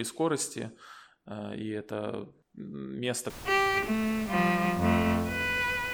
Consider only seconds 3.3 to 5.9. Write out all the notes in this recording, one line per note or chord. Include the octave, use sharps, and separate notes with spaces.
G4
A3
F3 G3
F2 A3
B4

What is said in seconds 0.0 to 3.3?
скорости, э, и это место,